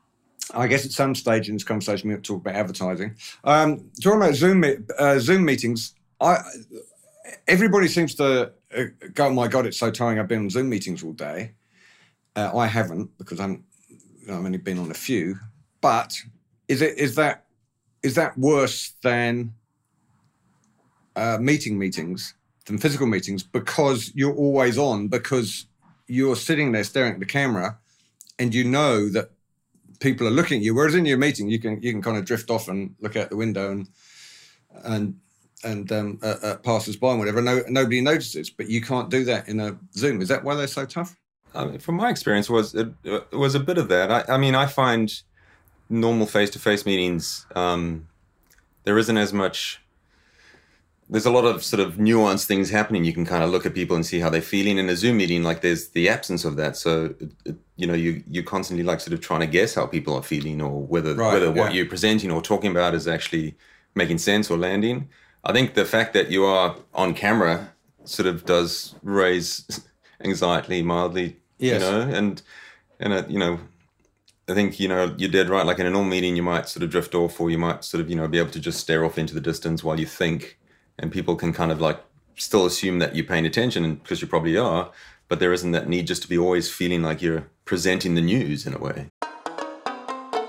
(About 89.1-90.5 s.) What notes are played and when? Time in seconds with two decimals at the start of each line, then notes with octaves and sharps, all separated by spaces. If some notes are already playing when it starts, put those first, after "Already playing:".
89.22 D#4
89.46 E3
89.58 D#4 C#5
89.86 B3 C#4 G4
90.08 C4 C5
90.33 A#3 A4 F#5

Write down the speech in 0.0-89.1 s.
I guess at some stage in this conversation we have to talk about advertising. Um, talking about Zoom uh, Zoom meetings, I everybody seems to uh, go, "Oh my god, it's so tiring! I've been on Zoom meetings all day." Uh, I haven't because I'm you know, I've only been on a few. But is it is that is that worse than uh, meeting meetings than physical meetings because you're always on because you're sitting there staring at the camera and you know that people are looking at you. Whereas in your meeting, you can you can kind of drift off and look out the window and and and um, passers by and whatever. No, nobody notices, but you can't do that in a Zoom. Is that why they're so tough? I mean, from my experience, was it, it was a bit of that. I, I mean, I find normal face-to-face meetings um, there isn't as much. There's a lot of sort of nuanced things happening. You can kind of look at people and see how they're feeling. In a Zoom meeting, like there's the absence of that. So, it, it, you know, you you're constantly like sort of trying to guess how people are feeling or whether Right, whether yeah. what you're presenting or talking about is actually making sense or landing. I think the fact that you are on camera sort of does raise anxiety mildly, Yes. you know, and and uh, you know, I think you know you did right. Like in a normal meeting, you might sort of drift off, or you might sort of you know be able to just stare off into the distance while you think, and people can kind of like still assume that you're paying attention because you probably are, but there isn't that need just to be always feeling like you're presenting the news in a way.